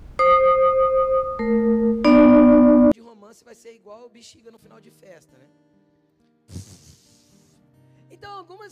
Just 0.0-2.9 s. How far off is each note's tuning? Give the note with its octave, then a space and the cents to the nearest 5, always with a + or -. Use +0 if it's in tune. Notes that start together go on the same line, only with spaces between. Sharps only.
C5 +10 D#6 -15
A3 +0 A#4 +0
B3 +0 D#4 -45 D5 +0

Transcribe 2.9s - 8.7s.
de romance vai ser igual bexiga no final de festa, né? Então, algumas